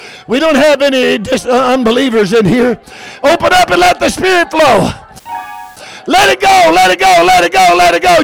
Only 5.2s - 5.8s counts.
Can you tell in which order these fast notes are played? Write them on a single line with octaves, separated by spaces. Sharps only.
A#5 F#5 G#5 G#6 D6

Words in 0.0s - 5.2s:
We don't have any dis- uh, unbelievers in here. Open up and let the Spirit flow.